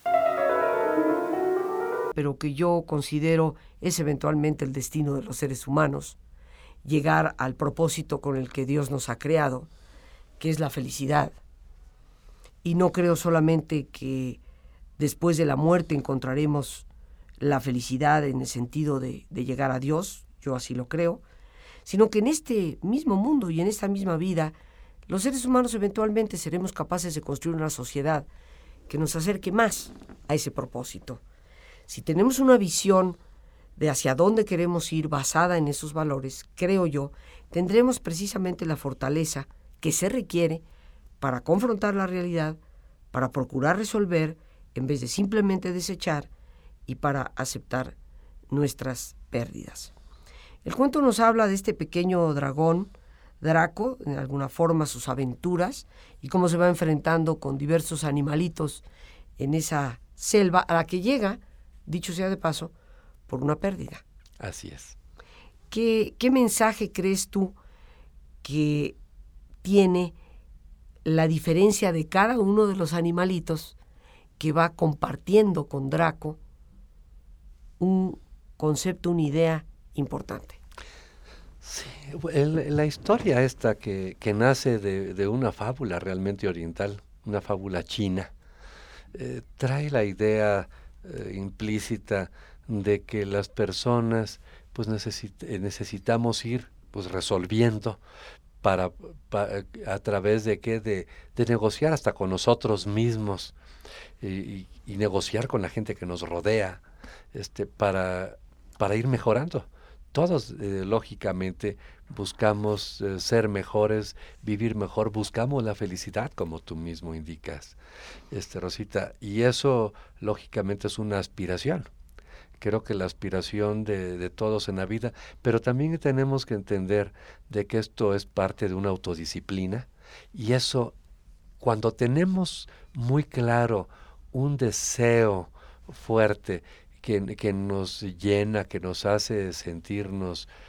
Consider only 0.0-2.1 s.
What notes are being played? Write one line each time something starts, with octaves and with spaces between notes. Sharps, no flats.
F5
E5
D#5
C#5
B4
A#4
A4
D#4
E4
F4
F#4
G4
A4
A#4
B4